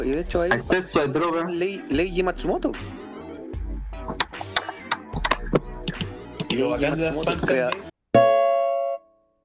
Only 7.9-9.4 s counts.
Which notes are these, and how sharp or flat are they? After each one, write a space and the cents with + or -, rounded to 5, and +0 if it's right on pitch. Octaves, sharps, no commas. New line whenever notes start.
C#5 +0 F5 -45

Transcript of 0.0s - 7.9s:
Y de hecho hay Hay sexo, hay droga. Lei- Leiji Matsumoto. Y lo Leiji de Matsumoto,